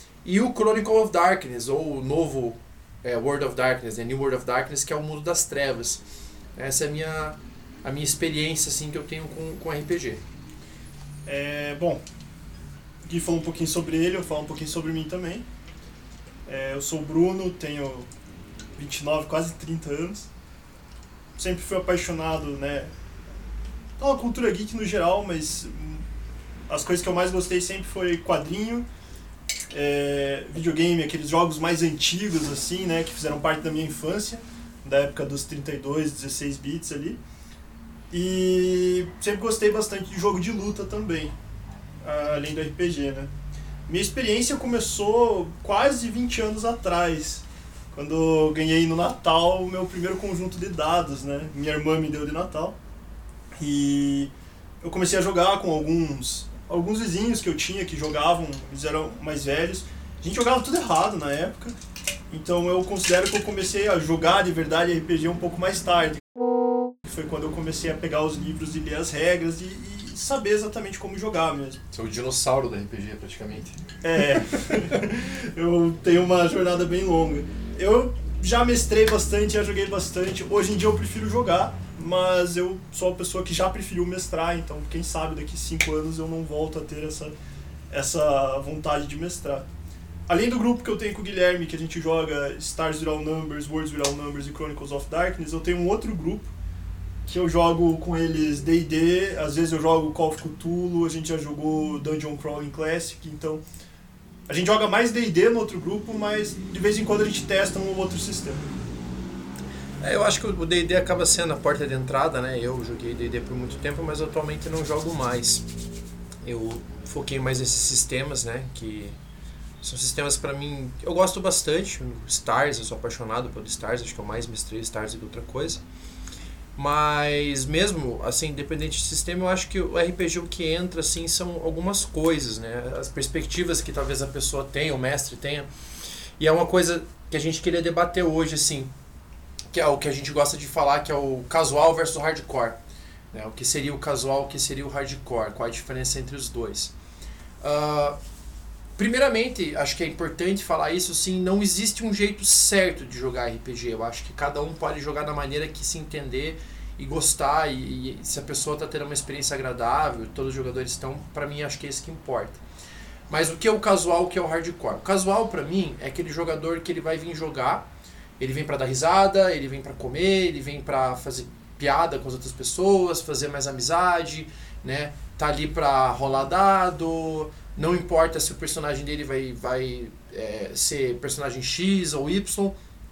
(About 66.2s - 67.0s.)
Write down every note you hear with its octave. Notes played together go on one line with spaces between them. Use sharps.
B3 A#4